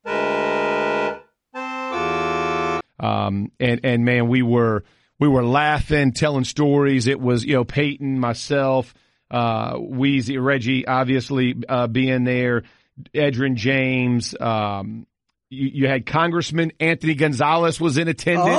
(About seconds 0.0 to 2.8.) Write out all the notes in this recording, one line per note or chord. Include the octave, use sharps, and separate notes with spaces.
D2 G#3 A#4 B4 A5
C4 C5 A5
E2 F4 F#4 A4 D6 E6